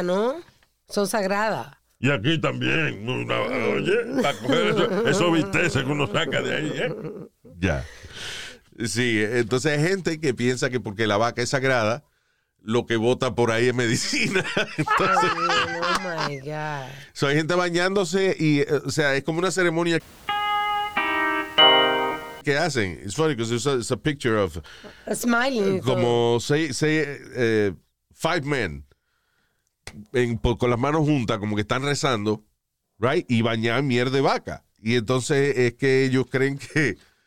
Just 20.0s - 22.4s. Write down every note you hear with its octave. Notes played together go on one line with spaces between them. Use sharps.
G#4
D#4 E4 G4
C3 D#3 D#4 A#4 F5 F#7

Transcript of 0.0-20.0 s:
¿no? Son sagradas. Y aquí también. una- oye, para coger eso, esos bisteces que uno saca de ahí, ¿eh? Ya. Sí, entonces hay gente que piensa que porque la vaca es sagrada, lo que vota por ahí es medicina. Entonces, oh, my God. so hay gente bañándose y, eh, o sea, es como una ceremonia